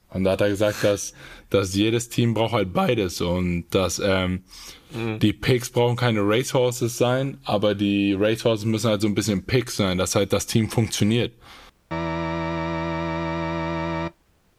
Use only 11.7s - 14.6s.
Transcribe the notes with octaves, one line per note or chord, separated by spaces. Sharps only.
E2 E3 D5 A#5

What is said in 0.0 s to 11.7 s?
Und da hat er gesagt, dass, dass jedes Team braucht halt beides und dass ähm, mhm. die Pigs brauchen keine Racehorses sein, aber die Racehorses müssen halt so ein bisschen Pigs sein, dass halt das Team funktioniert.